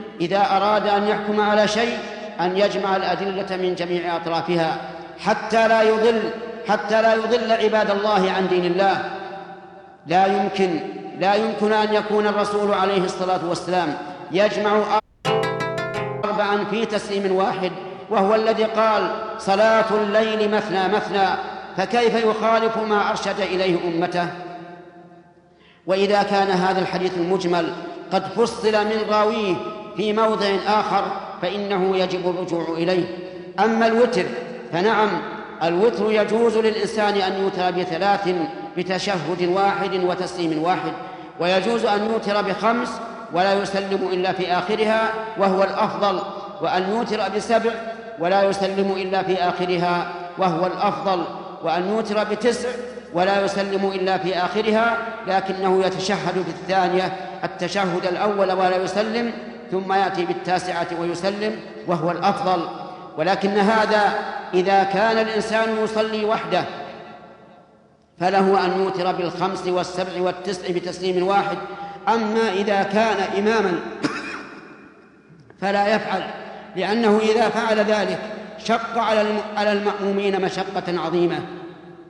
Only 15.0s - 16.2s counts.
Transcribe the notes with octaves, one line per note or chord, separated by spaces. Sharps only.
C3 E3 A3 C4
E4
E4
F4
C3 F3 G#3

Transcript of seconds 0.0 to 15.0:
إذا أراد أن يحكم على شيء أن يجمع الأدلة من جميع أطرافها حتى لا يضل حتى لا يضل عباد الله عن دين الله. لا يمكن لا يمكن أن يكون الرسول عليه الصلاة والسلام يجمع